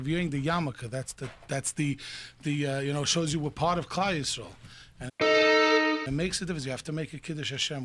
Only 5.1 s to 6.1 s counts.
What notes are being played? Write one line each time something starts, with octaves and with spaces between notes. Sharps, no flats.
D#4 A4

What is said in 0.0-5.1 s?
if you're wearing the yarmulke, that's the that's the the uh, you know shows you we're part of Klal Yisrael, and